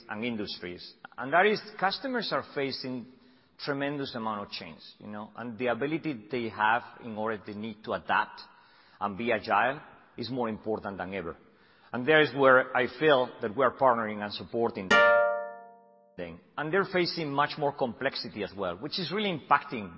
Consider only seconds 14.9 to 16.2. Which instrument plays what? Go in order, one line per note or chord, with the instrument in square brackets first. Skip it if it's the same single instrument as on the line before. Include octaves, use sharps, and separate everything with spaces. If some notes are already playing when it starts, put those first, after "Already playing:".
[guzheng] A#4 D5 F5